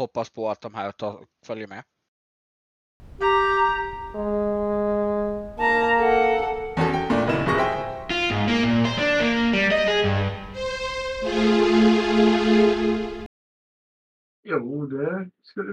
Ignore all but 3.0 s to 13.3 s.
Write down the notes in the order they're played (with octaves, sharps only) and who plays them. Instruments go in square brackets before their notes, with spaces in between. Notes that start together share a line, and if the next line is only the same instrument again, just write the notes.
[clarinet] G4 [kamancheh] A#5
[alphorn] G#3
[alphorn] A#3 [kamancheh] A5 A#5
[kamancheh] A4 F#5
[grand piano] E2 C#4 F#4 A4
G5
A#2 A3 D4
F#1 D#2 B3 D#4 E4 E7
D1 F2 C3 G#4 C#6 A#6
C5 E5 G5 G#5
[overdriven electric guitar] F4
G#2
A#3
A#2
C5
D4
A#3
G3
D#5
G#4
G2
[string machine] C5
A3 F4 G#4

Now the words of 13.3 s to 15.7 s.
Jo, det skulle